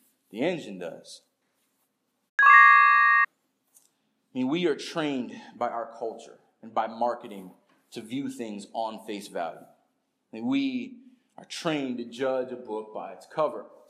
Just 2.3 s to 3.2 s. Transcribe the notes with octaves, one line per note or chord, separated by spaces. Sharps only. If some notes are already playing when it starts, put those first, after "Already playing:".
C#6 D6 G#6 A#6 C7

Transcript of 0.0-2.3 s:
The engine does.